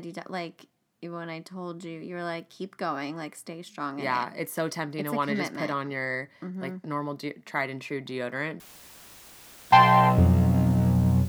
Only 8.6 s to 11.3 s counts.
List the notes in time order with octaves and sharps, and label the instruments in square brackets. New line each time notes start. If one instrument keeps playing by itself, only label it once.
[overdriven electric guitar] B1 [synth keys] G5 A5 C6
[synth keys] F2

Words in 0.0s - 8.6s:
detail, like when I told you, you were like, keep going, like stay strong. Yeah, it. it's so tempting It's to want to just put on your Mm-hmm. like normal de- tried and true deodorant,